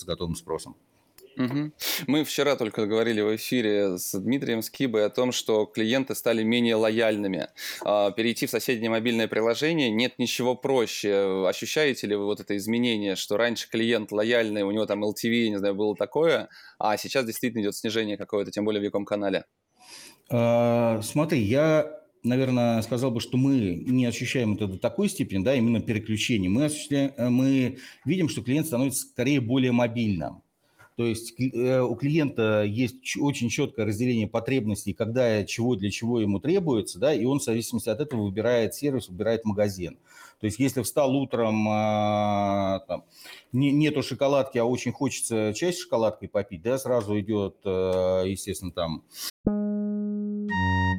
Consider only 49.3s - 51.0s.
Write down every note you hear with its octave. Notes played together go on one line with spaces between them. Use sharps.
G#3
F#2 A#5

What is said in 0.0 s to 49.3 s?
с готовым спросом. Угу. Мы вчера только говорили в эфире с Дмитрием Скибой о том, что клиенты стали менее лояльными. А, перейти в соседнее мобильное приложение нет ничего проще. Ощущаете ли вы вот это изменение, что раньше клиент лояльный, у него там LTV, не знаю, было такое, а сейчас действительно идет снижение какое-то, тем более в яком канале? А, смотри, я наверное, сказал бы, что мы не ощущаем это до такой степени, да, именно переключение. Мы, мы видим, что клиент становится скорее более мобильным. То есть э, у клиента есть очень четкое разделение потребностей, когда чего для чего ему требуется, да, и он в зависимости от этого выбирает сервис, выбирает магазин. То есть если встал утром, а, там, не, нету шоколадки, а очень хочется чай шоколадкой попить, да, сразу идет, э, естественно, там